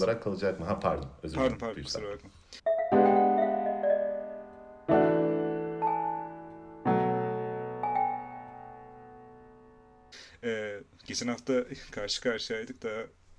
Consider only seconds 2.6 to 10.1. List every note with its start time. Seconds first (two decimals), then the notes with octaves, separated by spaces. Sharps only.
2.66 E5
2.79 F5
2.92 G#3 B3 D4 G4 F#5
3.06 G5
3.16 F#5
3.38 E5
3.42 F5
3.66 D#5
3.83 D5
3.90 D#5
4.88 E3 A3 D4 F#4 E5
5.82 A5
5.87 G#5
6.85 B2 F#3 A3
7.83 G#5
7.95 G5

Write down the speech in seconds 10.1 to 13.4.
Ee, geçen hafta karşı karşıyaydık da